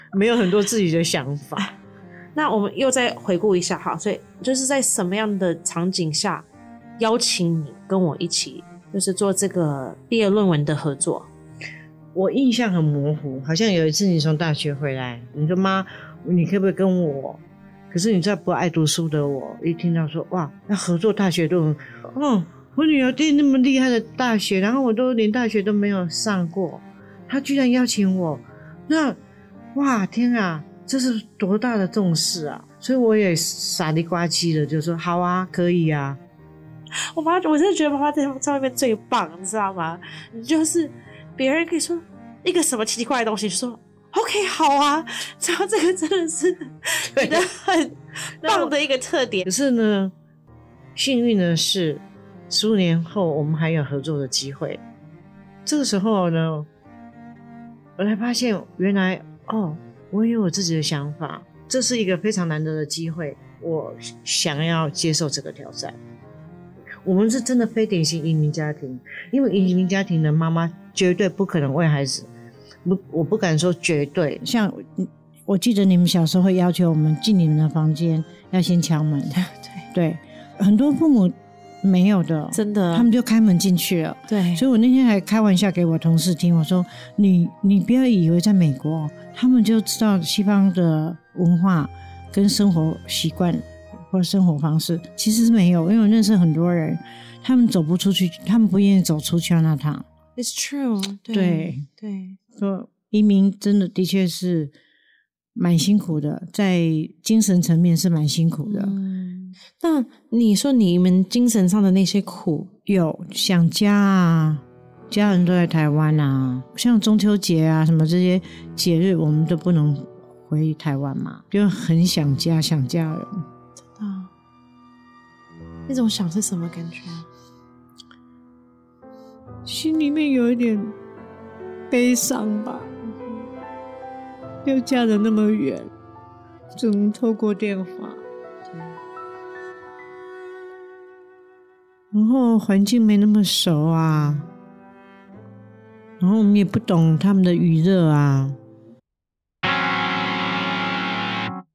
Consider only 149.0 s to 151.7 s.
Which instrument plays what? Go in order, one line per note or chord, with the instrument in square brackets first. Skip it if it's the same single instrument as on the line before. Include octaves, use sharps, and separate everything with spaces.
[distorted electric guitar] A2 E3 [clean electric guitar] F#3 C4 C#4